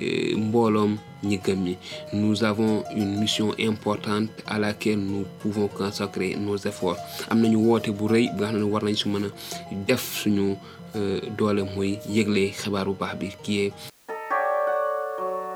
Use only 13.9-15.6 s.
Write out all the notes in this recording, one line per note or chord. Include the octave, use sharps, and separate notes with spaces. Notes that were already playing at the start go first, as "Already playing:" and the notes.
A4 D#5 A#5
G4 C#5 D5 F#5
F#5
F#3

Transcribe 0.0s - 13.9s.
mbooloom ñi gëm nous avons une mission importante à laquelle nous pouvons consacrer nos efforts. Am nañu woote bu rëy nga xam ne war nañ su mën a def suñu doole muy yëgle xibaar bu baax bi qui est